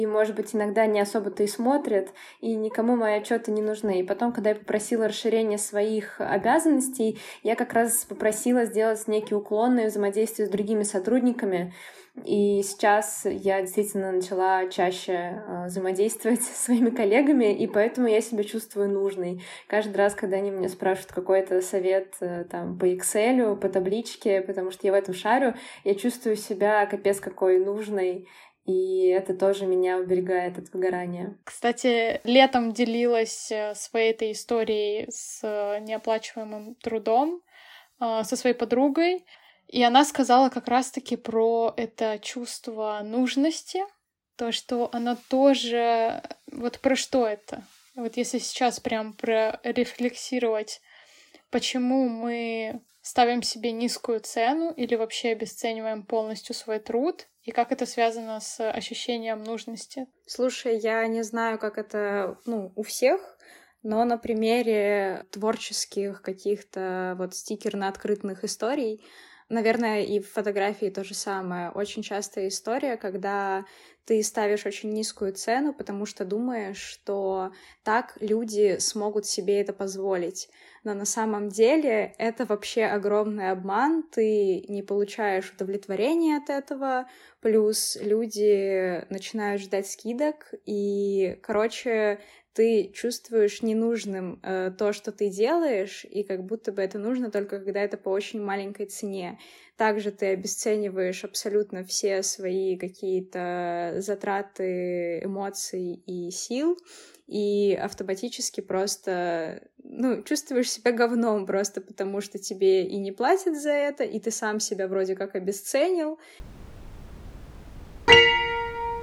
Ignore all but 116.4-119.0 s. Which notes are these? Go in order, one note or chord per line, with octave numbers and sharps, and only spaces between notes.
A#4 B6 C#7 F7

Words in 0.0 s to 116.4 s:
может быть, иногда не особо-то и смотрит, и никому мои отчеты не нужны. И потом, когда я попросила расширения своих обязанностей, я как раз попросила сделать некие уклонные взаимодействия с другими сотрудниками, и сейчас я действительно начала чаще э, взаимодействовать со своими коллегами, и поэтому я себя чувствую нужной. Каждый раз, когда они меня спрашивают какой-то совет э, там, по Excel, по табличке, потому что я в этом шарю, я чувствую себя капец какой нужной, и это тоже меня уберегает от выгорания. Кстати, летом делилась э, своей этой историей с неоплачиваемым трудом со своей подругой. И она сказала как раз-таки про это чувство нужности, то, что оно тоже... Вот про что это? Вот если сейчас прям прорефлексировать, почему мы ставим себе низкую цену или вообще обесцениваем полностью свой труд, и как это связано с ощущением нужности? Слушай, я не знаю, как это ну, у всех, но на примере творческих каких-то вот стикерно-открытых историй Наверное, и в фотографии то же самое. Очень частая история, когда ты ставишь очень низкую цену, потому что думаешь, что так люди смогут себе это позволить. Но на самом деле это вообще огромный обман, ты не получаешь удовлетворения от этого, плюс люди начинают ждать скидок, и, короче, ты чувствуешь ненужным э, то, что ты делаешь, и как будто бы это нужно только когда это по очень маленькой цене. Также ты обесцениваешь абсолютно все свои какие-то затраты эмоций и сил, и автоматически просто, ну, чувствуешь себя говном просто потому, что тебе и не платят за это, и ты сам себя вроде как обесценил,